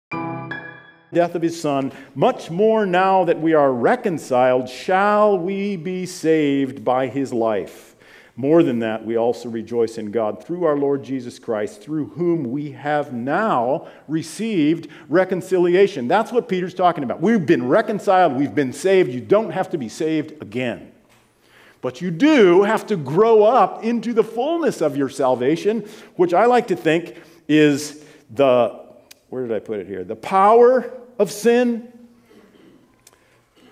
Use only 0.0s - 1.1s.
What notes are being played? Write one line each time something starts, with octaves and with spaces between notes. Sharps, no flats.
C2 E3 B5 D6 D7
G#6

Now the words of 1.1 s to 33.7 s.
death of his Son, much more now that we are reconciled shall we be saved by his life. More than that, we also rejoice in God through our Lord Jesus Christ, through whom we have now received reconciliation. That's what Peter's talking about. We've been reconciled, we've been saved. You don't have to be saved again. But you do have to grow up into the fullness of your salvation, which I like to think is the, where did I put it here? The power of sin.